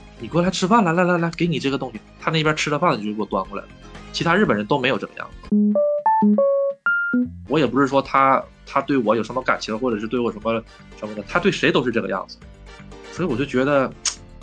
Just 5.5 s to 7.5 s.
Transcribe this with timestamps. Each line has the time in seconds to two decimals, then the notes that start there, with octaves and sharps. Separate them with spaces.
5.52 G#3
5.75 D5
6.06 A5
6.22 G#3
6.38 C#5
6.86 F6
7.14 B3
7.25 F2